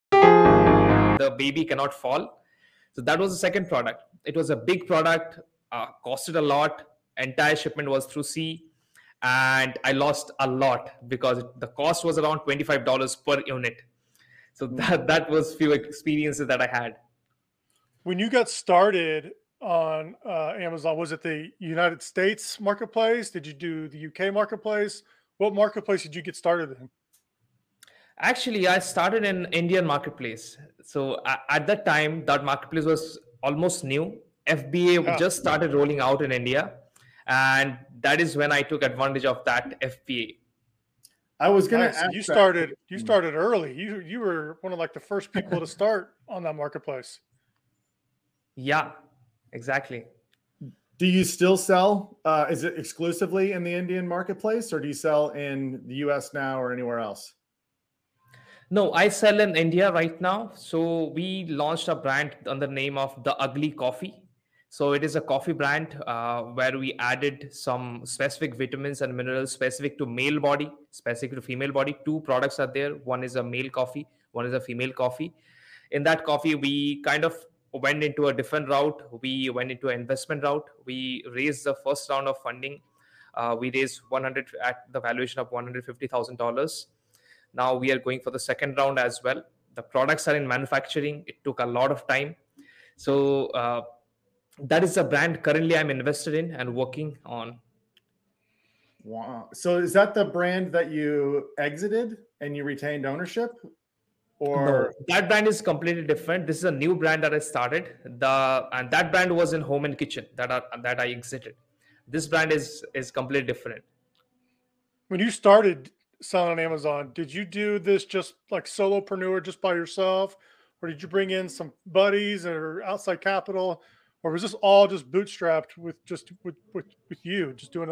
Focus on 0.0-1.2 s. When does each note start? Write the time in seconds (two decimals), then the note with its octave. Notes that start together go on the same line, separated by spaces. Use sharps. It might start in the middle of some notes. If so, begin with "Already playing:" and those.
0.12 G4
0.22 F3 G#4
0.45 G#1
0.67 G#1
0.89 G#2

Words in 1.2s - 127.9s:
the baby cannot fall. So that was the second product. It was a big product, uh, costed a lot. Entire shipment was through sea, and I lost a lot because the cost was around twenty five dollars per unit. So that that was few experiences that I had. When you got started, on uh, Amazon? Was it the United States marketplace? Did you do the UK marketplace? What marketplace did you get started in? Actually, I started in Indian marketplace. So uh, at that time, that marketplace was almost new. FBA yeah. just started rolling out in India, and that is when I took advantage of that FBA. I was gonna. Nice. you started. You hmm. started early. You you were one of like the first people to start on that marketplace. Yeah, exactly. Do you still sell? Uh, is it exclusively in the Indian marketplace, or do you sell in the U.S. now or anywhere else? No, I sell in India right now. So we launched a brand on the name of the Ugly Coffee. So it is a coffee brand uh, where we added some specific vitamins and minerals specific to male body, specific to female body. Two products are there. One is a male coffee, one is a female coffee. In that coffee, we kind of went into a different route. We went into an investment route. We raised the first round of funding. Uh, we raised 100 at the valuation of 150 thousand dollars now we are going for the second round as well. The products are in manufacturing. It took a lot of time. So uh, that is the brand currently I'm invested in and working on. Wow. So is that the brand that you exited and you retained ownership? Or no, that brand is completely different. This is a new brand that I started. The and that brand was in home and kitchen that are, that I exited. This brand is is completely different. When you started, selling on Amazon, did you do this just like solopreneur, just by yourself, or did you bring in some buddies or outside capital, or was this all just bootstrapped with just with with, with you, just doing it